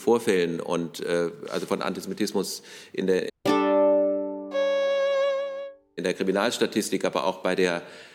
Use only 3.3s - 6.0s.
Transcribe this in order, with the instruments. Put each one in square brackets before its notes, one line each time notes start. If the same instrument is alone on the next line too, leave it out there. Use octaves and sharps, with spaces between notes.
[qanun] G3 D4 A4
[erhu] C#5